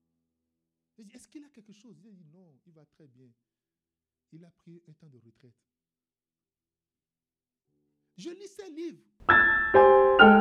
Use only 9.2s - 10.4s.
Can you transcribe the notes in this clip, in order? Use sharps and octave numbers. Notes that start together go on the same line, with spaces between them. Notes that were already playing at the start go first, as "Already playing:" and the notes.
E6 G#6 A6
G4 C5 G#5
G#3 A4 G5 F6 F7